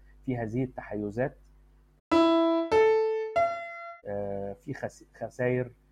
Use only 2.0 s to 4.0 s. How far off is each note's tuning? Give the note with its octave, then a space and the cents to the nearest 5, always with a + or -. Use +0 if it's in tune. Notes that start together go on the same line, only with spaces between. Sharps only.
E4 +5
A4 +0
F5 -45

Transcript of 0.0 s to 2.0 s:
فيه هذه التحيزات